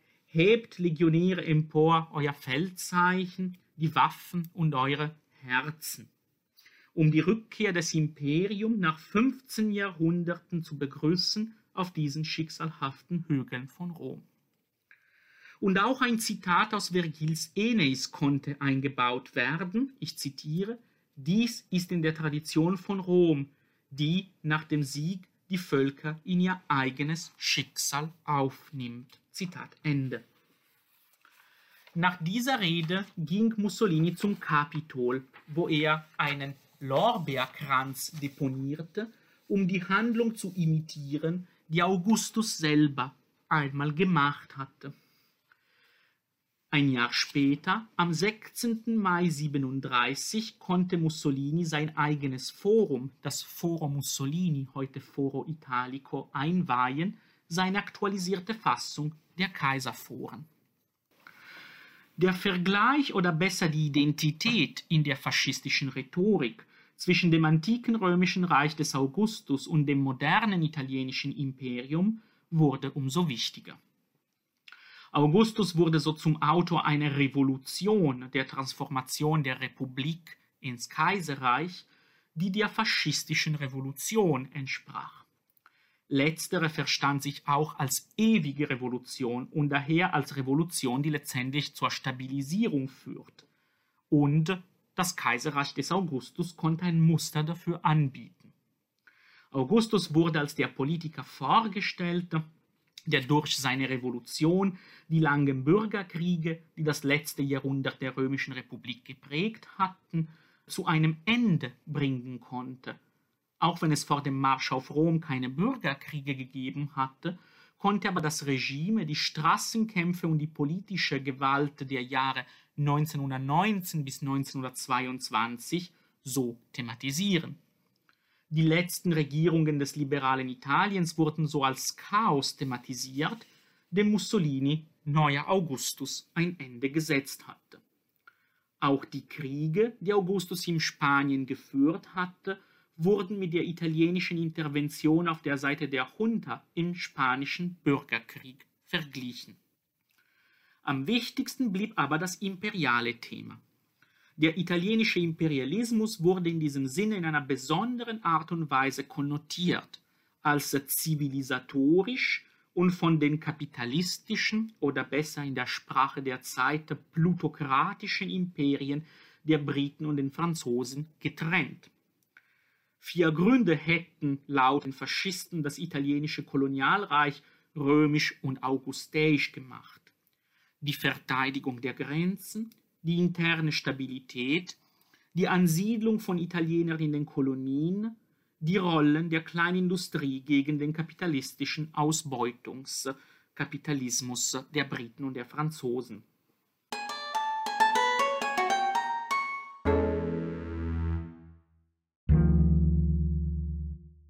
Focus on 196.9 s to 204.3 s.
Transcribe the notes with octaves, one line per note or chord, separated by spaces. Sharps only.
G#5
D5
A5
G#5
A5
B4
C#5
G#5
F#4
G5
A#5
C#6
E2 G#3 C#4 A4
D2 D#3 F3